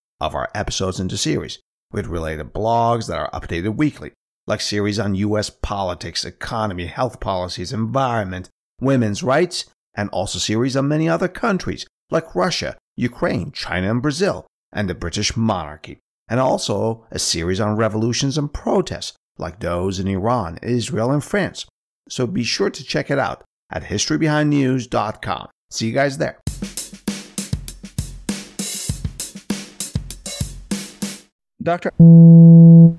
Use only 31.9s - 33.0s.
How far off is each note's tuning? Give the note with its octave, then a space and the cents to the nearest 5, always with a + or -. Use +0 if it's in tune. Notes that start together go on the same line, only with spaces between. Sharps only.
E3 +15